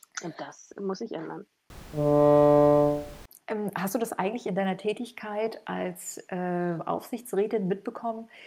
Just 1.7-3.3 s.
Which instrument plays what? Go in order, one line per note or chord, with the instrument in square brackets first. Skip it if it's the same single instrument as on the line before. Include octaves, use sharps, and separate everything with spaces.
[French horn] D3